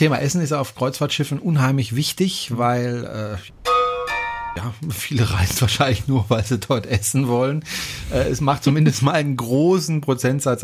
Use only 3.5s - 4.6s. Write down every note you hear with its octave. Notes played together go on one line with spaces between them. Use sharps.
B4 F5 C#6 D#6
F4 D5 A#5